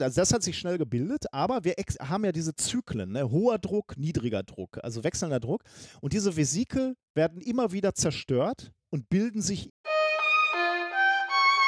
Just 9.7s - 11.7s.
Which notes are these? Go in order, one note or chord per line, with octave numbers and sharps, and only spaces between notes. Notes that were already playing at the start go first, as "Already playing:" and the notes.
D#5
D#6
F4
G5
C#6